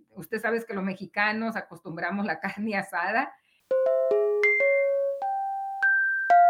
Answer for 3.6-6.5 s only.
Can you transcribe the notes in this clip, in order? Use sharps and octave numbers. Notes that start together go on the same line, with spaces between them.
C5
E5
G#4
C7
C#5
G5
G6
F5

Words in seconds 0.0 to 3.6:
usted sabe que los mexicanos acostumbramos la carne asada